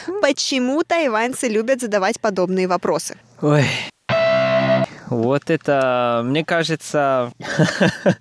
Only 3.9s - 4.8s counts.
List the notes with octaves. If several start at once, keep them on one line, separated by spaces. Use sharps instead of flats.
C2 E5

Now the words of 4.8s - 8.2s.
вот это, мне кажется,